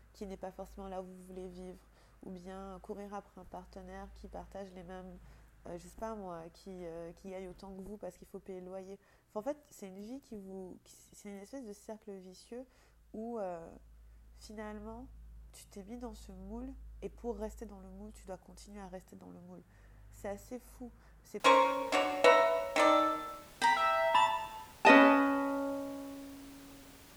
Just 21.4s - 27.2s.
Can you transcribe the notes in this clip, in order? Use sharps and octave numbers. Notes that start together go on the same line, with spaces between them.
C#4 A#4 C5 C#6
D4 F#4 C#5
B4 C#5 E5 A#5
D#3 A4 D5
G5 A#5 B5
E5
A5 B5 A6
C#4 B4 D#5 A5